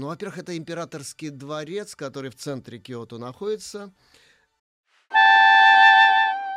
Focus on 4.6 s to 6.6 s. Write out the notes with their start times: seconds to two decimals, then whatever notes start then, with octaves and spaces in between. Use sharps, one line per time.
5.14 G5 A5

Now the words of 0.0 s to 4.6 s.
Ну, во-первых, это императорский дворец, который в центре Киото находится.